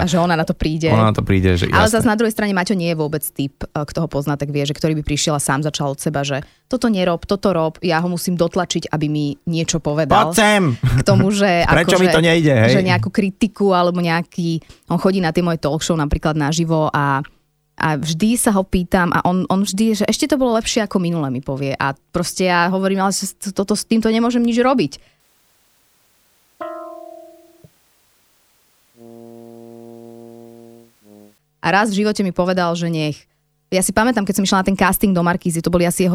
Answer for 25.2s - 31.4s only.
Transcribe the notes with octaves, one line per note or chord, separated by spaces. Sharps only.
E4 F4 D#5 E5
A#2
G#2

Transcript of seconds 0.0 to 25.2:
A, a že ona na to príde. Ona na to príde, že Ale zase na druhej strane Maťo nie je vôbec typ, e, kto ho pozná, tak vie, že ktorý by prišiel a sám začal od seba, že toto nerob, toto rob, ja ho musím dotlačiť, aby mi niečo povedal. Poď sem! K tomu, že... Prečo ako, mi to nejde, hej? Že nejakú kritiku alebo nejaký... On chodí na tie moje talk show napríklad naživo a a vždy sa ho pýtam a on, on vždy, že ešte to bolo lepšie ako minule mi povie. A proste ja hovorím, ale toto, s týmto nemôžem nič robiť.